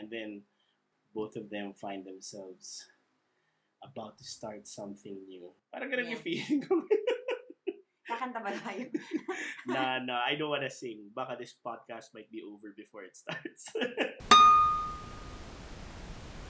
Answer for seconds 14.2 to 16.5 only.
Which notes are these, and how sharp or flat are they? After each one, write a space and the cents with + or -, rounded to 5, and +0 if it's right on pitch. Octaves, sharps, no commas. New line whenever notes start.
D#6 -20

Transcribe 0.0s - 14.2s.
and then both of them find themselves about to start something new. Parang ganun yung Yeah. feeling ko. Kakanta ba tayo? na, na, I don't wanna sing. Baka this podcast might be over before it starts.